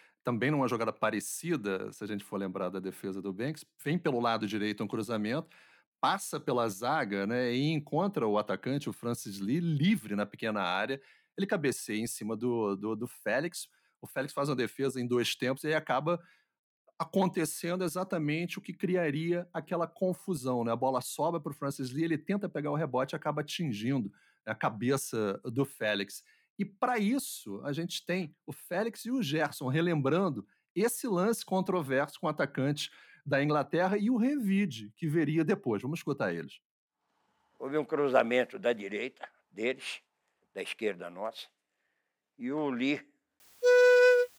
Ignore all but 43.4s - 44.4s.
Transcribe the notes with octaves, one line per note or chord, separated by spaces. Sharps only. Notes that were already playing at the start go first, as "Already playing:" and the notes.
B4